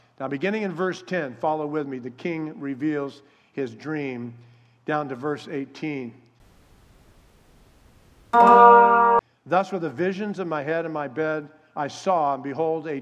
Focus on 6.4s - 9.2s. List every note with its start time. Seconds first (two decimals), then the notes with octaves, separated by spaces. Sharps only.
8.33 A#3
8.40 G3
8.47 A#3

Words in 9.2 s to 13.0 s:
Thus, with the visions in my head and my bed, I saw, and behold, a